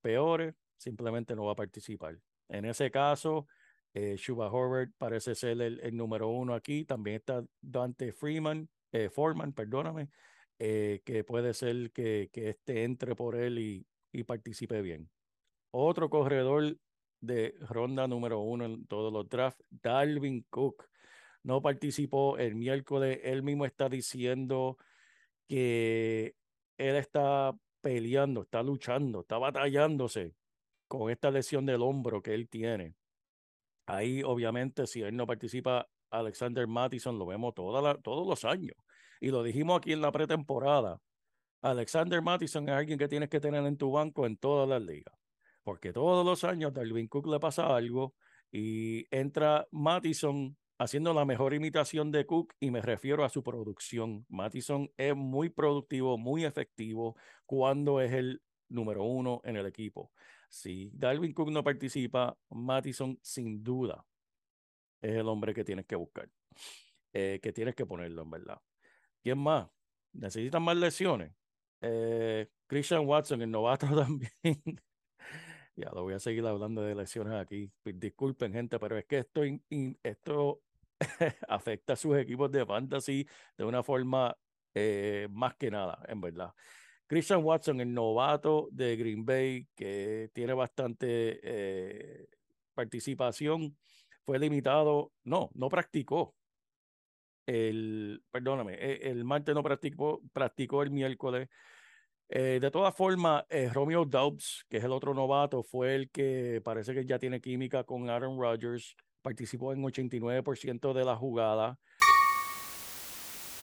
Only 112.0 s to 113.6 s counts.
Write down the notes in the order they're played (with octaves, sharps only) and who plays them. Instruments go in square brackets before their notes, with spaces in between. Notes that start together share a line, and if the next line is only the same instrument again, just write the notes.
[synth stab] C#6 D6 A#6 C#7